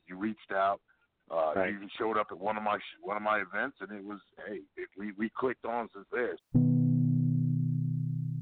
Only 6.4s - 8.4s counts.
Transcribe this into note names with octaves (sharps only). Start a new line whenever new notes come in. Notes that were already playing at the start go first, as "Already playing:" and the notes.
B2 D#3 B3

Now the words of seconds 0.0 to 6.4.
You reached out, uh, Right. He even showed up at one of my sh- one of my events, and it was hey, it, we we clicked on since there.